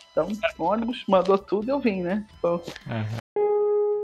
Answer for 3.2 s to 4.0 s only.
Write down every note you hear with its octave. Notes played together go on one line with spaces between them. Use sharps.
G#4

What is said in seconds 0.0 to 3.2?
Então, ônibus mandou tudo eu vim, né? Então, Aham.